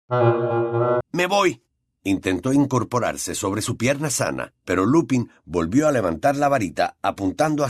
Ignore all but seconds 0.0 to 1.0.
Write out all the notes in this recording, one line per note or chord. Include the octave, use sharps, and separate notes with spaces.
B2
A#2
A#2
A#2
B2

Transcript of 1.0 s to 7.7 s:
Me voy. Intentó incorporarse sobre su pierna sana, pero Lupin volvió a levantar la varita apuntando a